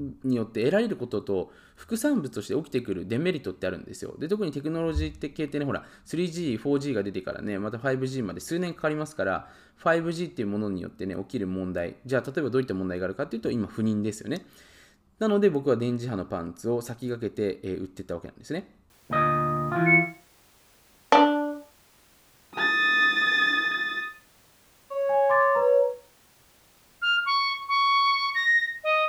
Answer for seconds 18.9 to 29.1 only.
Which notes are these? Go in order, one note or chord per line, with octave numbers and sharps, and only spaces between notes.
D2 A#2 D#5
E3 F4
C#7
D4
D#6 A6
C#5
G#5
C6 D6 A6
B4 A#5
F6
C#6
C#6
A#6
D#5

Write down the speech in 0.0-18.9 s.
によって得られることと、副産物として起きてくるデメリットってあるんですよ。で、特にテクノロジー系ってね、ほら、3G、4G が出てからね、また 5G まで数年かかりますから、5G っていうものによってね、起きる問題。じゃあ、例えばどういった問題があるかっていうと、今、不妊ですよね。なので僕は電磁波のパンツを先駆けて、えー売ってったわけなんですね。